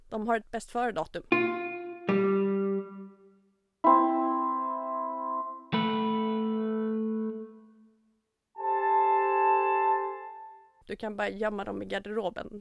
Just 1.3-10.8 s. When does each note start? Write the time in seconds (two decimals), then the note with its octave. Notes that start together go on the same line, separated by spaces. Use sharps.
1.32 F4
2.09 G3
3.84 C4 E4
5.74 A3 B4
8.58 G4 A4 C5 G#5 A5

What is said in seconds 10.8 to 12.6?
Du kan bara gömma dem i garderoben.